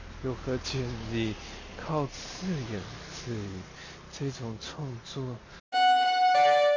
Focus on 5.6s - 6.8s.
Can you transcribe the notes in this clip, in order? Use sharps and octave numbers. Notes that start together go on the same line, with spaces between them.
F#5
F#5
D5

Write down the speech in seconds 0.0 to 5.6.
如何建立？靠自言自语。这种创作